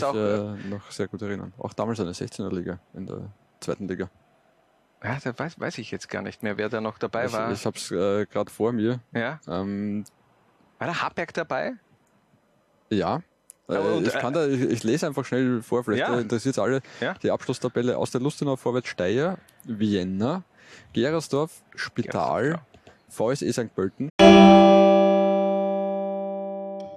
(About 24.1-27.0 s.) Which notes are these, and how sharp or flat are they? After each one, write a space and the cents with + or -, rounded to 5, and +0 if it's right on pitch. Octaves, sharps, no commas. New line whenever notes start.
G3 +0 E4 +30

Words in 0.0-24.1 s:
Kann auch. mich, äh, noch sehr gut erinnern. Auch damals eine 16er Liga in der zweiten Liga. Ja, da weiß, weiß ich jetzt gar nicht mehr, wer da noch dabei Ich, war. ich habe es äh, gerade vor mir. ja. Ähm, War der Haberg dabei? ja. Äh, und, ich, kann da, ich, ich lese einfach schnell vor, vielleicht Ja. interessiert alle. Ja. Die Abschlusstabelle aus der Lustenau vorwärts Steyr, Vienna, Gerersdorf, Spital, VSE St. Pölten,